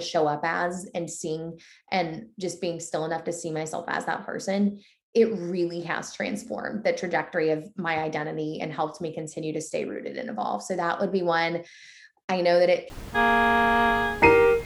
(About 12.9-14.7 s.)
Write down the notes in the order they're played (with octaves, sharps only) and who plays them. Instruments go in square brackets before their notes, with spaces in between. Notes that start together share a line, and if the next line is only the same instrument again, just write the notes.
[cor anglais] A#3 [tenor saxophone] G#4
[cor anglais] G4 [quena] A#4 [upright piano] A#5 C7 D#7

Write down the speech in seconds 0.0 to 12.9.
show up as, and seeing and just being still enough to see myself as that person, it really has transformed the trajectory of my identity and helped me continue to stay rooted and evolve. So that would be one. I know that it